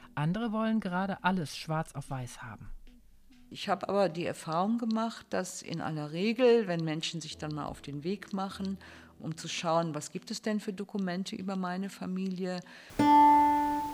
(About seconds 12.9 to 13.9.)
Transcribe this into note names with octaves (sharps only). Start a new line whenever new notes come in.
D4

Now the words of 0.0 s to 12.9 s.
Andere wollen gerade alles schwarz auf weiß haben. Ich habe aber die Erfahrung gemacht, dass in aller Regel, wenn Menschen sich dann mal auf den Weg machen, um zu schauen, was gibt es denn für Dokumente über meine Familie,